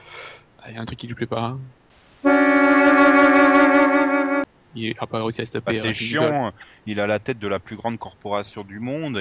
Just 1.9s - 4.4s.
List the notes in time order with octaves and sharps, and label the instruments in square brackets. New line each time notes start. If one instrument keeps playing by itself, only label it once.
[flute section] C#4 D4 F#4